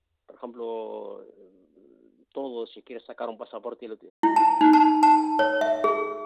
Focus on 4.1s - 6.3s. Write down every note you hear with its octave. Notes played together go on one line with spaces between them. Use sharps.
E4
A5
D#4
A5
A5
C#5
E5
G#4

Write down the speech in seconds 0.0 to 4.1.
por ejemplo, todo, si quieres sacar un pasaporte